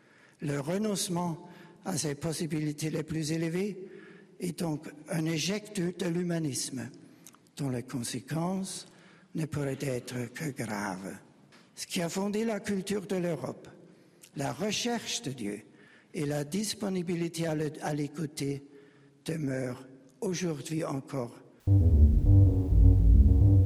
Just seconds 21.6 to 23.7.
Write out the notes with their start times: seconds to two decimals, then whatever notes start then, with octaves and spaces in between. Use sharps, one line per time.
21.67 G2
21.80 E2
21.93 D2
22.12 F#1
22.26 G2
22.46 F#2
22.71 A1
22.84 F#2
22.99 A1
23.14 C#2
23.28 F#2
23.41 G2